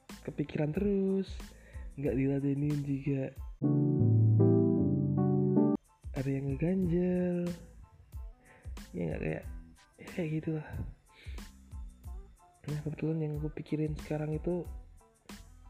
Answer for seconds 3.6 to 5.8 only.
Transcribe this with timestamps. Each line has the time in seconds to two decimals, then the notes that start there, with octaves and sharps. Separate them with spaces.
3.61 C#3 E3 A3 D4 F#4
3.99 A2 G3 B3
4.38 E3 G3 B3 E4 G4
4.77 F#2 C#3 G3 D4
5.17 C#3 G3 D4 F#4
5.56 D3 A3 D4 G4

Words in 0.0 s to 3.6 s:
kepikiran terus. Nggak diladenin juga